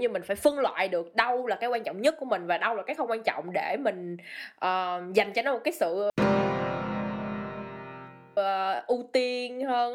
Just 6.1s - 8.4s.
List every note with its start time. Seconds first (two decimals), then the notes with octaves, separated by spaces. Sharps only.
6.18 G1 C3 F3 G3 G#3 A#4 B4 D5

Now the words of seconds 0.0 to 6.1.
như mình phải phân loại được đâu là cái quan trọng nhất của mình và đâu là cái không quan trọng để mình ờ, dành cho nó một cái sự